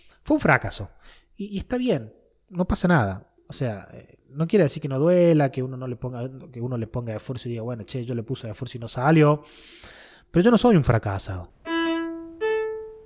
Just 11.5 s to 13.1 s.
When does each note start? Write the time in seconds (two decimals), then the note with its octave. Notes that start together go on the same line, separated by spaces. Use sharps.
11.66 E4
12.41 A4